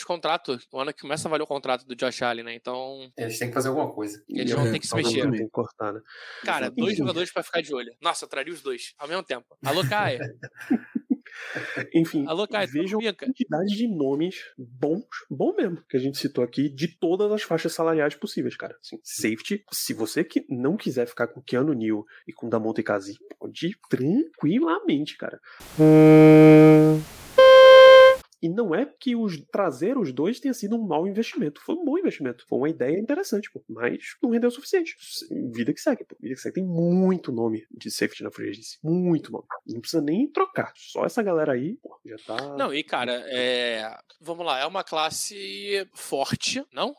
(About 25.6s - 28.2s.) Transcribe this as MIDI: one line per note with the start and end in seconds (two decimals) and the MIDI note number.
25.79 26.97 51
27.38 28.10 72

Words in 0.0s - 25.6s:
contrato. O ano que começa a valer o contrato do Josh Allen, né? Então, Eles têm que fazer alguma coisa. eles E vão É, ter que se mexer. Tem que cortar, né? Cara, dois jogadores pra ficar de olho. Nossa, eu traria os dois ao mesmo tempo. Alô, Caia. Enfim, Alô, Caia. vejam a quantidade de nomes bons, bom mesmo, que a gente citou aqui, de todas as faixas salariais possíveis, cara. Assim, safety, se você que não quiser ficar com Keanu Neal e com Damonte Kazi, pode ir tranquilamente, cara.